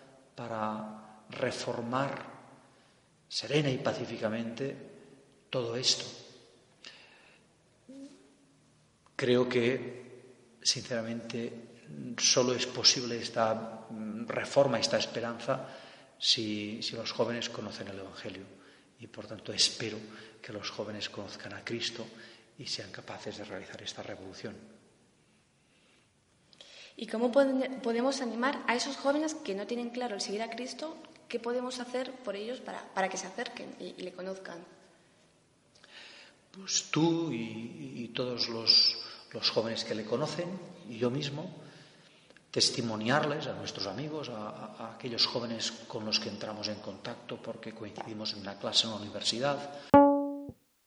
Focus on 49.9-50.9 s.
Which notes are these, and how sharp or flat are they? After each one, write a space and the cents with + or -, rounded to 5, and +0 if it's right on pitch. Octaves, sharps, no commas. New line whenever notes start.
C#4 +40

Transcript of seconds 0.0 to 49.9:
para reformar serena y pacíficamente todo esto. Creo que, sinceramente, solo es posible esta reforma, esta esperanza, si, si, los jóvenes conocen el Evangelio. Y, por tanto, espero que los jóvenes conozcan a Cristo y sean capaces de realizar esta revolución. ¿Y cómo podemos animar a esos jóvenes que no tienen claro el seguir a Cristo ¿Qué podemos hacer por ellos para, que se acerquen y, le conozcan? Pues tú y, todos los, jóvenes que le conocen, y yo mismo, testimoniarles a nuestros amigos, a, aquellos jóvenes con los que entramos en contacto porque coincidimos en una clase en la universidad